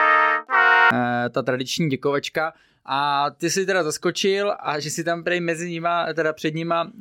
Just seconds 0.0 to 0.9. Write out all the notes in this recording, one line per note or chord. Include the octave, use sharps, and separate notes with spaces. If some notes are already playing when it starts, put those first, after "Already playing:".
Already playing: A#3 D#4 A4 D#5
C4 F#4 A#4 F5